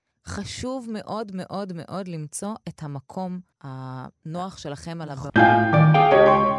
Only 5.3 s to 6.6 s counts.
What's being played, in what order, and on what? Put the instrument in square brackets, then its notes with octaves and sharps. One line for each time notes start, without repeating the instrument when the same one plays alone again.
[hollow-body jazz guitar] A2 F4 F5 [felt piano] G5 G#5 G6
[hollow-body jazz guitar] D#3 D5 [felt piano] D6
[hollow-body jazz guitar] G#4 F5 G5
[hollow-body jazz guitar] C#2 [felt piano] G4 C#5 D#5
[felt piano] G5 C6 C#6